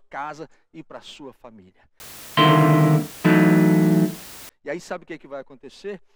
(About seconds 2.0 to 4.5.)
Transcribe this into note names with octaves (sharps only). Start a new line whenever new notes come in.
C2 D3 D#3 A#3 E4 C6
E3 F#3 A3 D#4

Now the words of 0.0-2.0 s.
casa e para sua família.